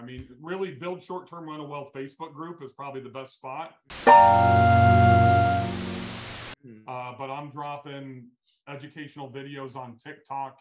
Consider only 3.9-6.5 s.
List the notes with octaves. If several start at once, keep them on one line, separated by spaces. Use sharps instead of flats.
F#2 A#2 D5 F5 G5 A#5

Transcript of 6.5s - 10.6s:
Mm-hmm. Uh, but I'm dropping educational videos on TikTok.